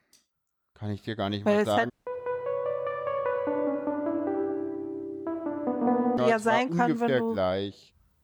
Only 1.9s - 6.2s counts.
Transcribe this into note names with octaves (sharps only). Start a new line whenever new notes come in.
B4
B4
C#5
D5
D5
C#5
B4
D4
C#4
D4
E4
G4
E4
D4
B3
A#3
B3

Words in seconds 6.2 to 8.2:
hätte ja es war sein können, wenn ungefähr du- gleich.